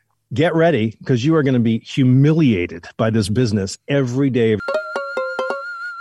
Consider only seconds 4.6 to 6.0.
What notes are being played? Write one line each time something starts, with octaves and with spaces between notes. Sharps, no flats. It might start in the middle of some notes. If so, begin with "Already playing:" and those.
Already playing: F6
C#5
D#5
C#5
C5
C5
C#5